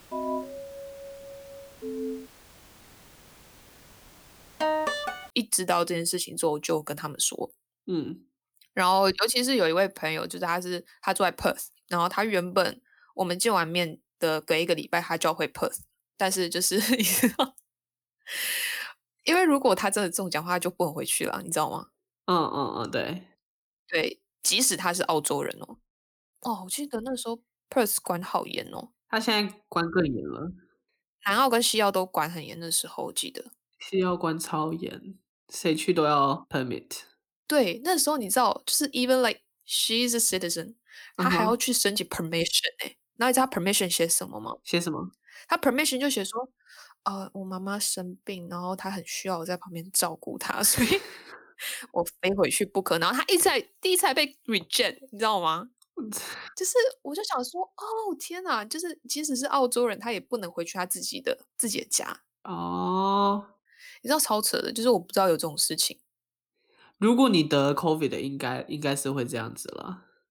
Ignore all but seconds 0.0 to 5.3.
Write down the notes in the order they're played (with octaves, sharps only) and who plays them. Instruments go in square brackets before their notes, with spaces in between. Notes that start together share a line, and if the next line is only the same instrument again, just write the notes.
[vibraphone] C4 F#4 D#5 E5 B5
C#5
C4 A4
[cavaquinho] D#4
D5
F#5